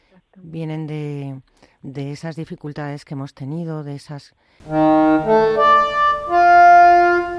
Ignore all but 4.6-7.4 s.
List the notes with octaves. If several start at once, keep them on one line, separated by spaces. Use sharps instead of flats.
D#3
A3
D5
F4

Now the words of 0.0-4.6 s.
vienen de, de esas dificultades que hemos tenido, de esas